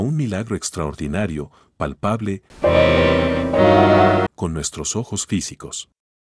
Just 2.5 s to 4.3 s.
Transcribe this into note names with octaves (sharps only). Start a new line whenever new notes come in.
E2 C3 D#3 G3 C4 C5 D5
C#5 D#5
B4 C#5
G2 D#3 F#3 C#5 D#5
D#5 F5
E5 F#5
D#5 F5
E5 F#5